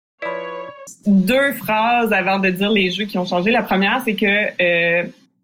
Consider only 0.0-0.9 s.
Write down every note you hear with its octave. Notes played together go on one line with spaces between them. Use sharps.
F3 E4 B4 C#5 D5 B5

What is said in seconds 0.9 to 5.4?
deux phrases avant de dire les jeux qui ont changé. La première, c'est que euh,